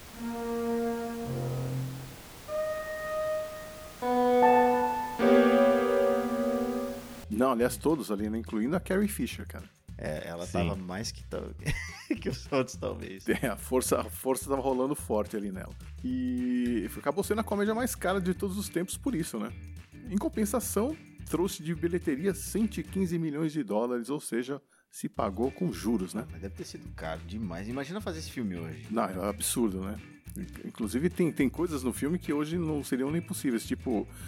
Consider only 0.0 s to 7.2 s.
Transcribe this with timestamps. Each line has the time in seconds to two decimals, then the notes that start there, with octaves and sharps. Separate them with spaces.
0.15 A#3
1.22 F1
2.49 D#5
4.02 B3
4.42 F#5 A5
5.19 A#3 B3 G4 C#5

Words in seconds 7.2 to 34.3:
Não, aliás, todos ali, né? Incluindo a Carrie Fisher, cara. É, ela Sim. tava mais que, tal- que os outros, talvez. É, a força, a força tava rolando forte ali nela. E acabou sendo a comédia mais cara de todos os tempos por isso, né? Em compensação, trouxe de bilheteria 115 milhões de dólares, ou seja, se pagou com juros, né? Mas deve ter sido caro demais. Imagina fazer esse filme hoje. Não, é absurdo, né? Inclusive tem, tem coisas no filme que hoje não seriam nem possíveis, tipo